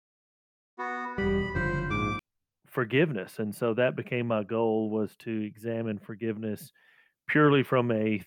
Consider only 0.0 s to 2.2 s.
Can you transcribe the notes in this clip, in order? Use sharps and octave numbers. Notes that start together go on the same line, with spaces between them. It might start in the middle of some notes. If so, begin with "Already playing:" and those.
B3 F#4
E1 G3 B5
F#1 D3 F3 C5
A#1 G#2 D6